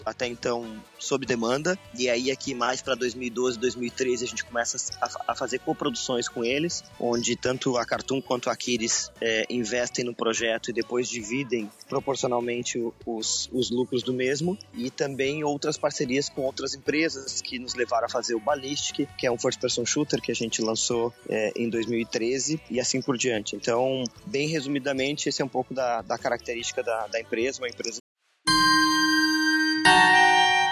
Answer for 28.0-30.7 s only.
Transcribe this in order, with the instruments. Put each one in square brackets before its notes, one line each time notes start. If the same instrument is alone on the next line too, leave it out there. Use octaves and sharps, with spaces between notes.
[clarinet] D#4 [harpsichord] C6 [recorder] G6
[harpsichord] F#4 [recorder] A5 [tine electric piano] A#5 G6
[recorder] G5